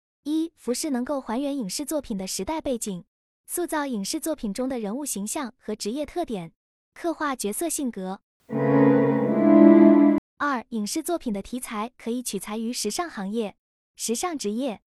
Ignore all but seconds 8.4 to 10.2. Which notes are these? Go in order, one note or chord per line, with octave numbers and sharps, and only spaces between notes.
C#3 A3 C4 C#4 A#4 B4
G#3 D4 E4 F4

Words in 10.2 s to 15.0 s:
二、影视作品的题材可以取材于时尚行业、时尚职业